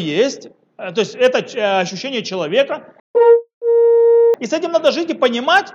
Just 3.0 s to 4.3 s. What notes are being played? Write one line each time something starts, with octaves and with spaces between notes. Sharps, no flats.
A#4
A#4